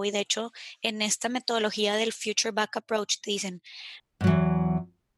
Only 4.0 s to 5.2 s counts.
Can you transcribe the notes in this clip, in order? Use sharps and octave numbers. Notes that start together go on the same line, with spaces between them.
E2 G#2 E3 F#3